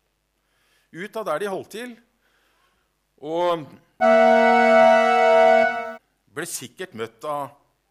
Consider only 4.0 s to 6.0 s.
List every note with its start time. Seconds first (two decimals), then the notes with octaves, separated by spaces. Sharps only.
4.01 A#3 E5 F#5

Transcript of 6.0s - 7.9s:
ble sikkert møtt av